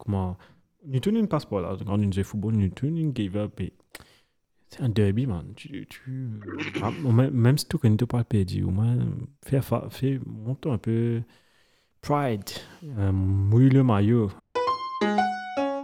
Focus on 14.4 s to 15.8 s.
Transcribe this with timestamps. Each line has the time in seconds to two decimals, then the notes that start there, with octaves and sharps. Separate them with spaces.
14.55 B4
14.67 C6
15.01 G#3
15.18 F#5
15.57 C#4